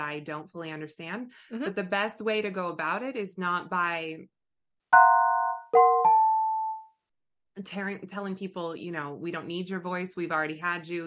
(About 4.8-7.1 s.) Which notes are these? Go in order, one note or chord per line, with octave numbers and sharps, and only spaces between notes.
F5 F#5 A#5 C6 F#6
A#4 F#5 C6
A5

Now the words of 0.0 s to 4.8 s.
I don't fully understand. Mm-hmm. But the best way to go about it is not by